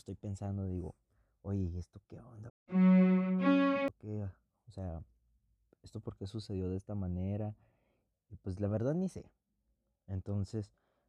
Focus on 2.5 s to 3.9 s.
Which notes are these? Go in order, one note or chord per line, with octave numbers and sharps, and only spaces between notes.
F#3
C#4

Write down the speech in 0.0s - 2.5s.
estoy pensando, digo, oye, ¿esto qué onda?